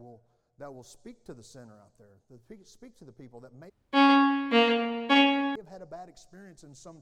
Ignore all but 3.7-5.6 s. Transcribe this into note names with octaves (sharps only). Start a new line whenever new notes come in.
C#4
A#3
C#4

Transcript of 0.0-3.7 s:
will that will speak to the sinner out there, that speak to the people that may